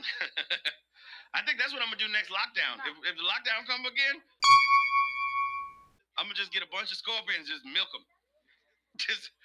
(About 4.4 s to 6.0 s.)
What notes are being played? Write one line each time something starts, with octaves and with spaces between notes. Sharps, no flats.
C#6 D7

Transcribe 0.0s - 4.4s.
I think that's what I'm gonna do next lockdown. If, if the lockdown come again,